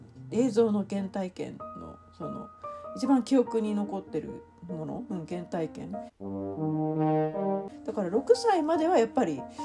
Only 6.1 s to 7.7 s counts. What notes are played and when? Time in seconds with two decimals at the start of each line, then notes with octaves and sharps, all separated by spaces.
6.21 G2
6.58 D#3
6.95 D#3
7.34 G3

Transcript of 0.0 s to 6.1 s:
映像の原体験のその一番記憶に残ってるもの、うん、原体験。